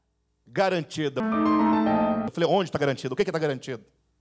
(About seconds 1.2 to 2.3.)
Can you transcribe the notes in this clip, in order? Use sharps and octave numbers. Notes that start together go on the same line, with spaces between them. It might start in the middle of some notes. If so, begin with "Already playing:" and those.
Already playing: A3
D#4 D6
C6
A3 A#5
A5
A#1 D#5 G5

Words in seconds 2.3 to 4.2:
Eu falei, onde está garantida? O que está garantido?